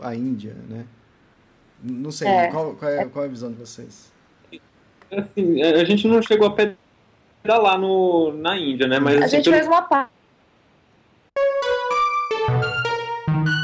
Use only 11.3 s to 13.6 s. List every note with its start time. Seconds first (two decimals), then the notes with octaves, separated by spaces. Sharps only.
11.36 C#5
11.62 B4
11.91 D6
12.31 A4
12.48 B2
12.62 F6
12.85 A#4
13.28 D#3
13.46 F#6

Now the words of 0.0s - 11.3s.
a Índia, né? Não sei, É. qual, qual, é, qual é a visão de vocês? Assim, a gente não chegou a pedalar no, na Índia, né? Mas a assim, gente pelo fez uma parte,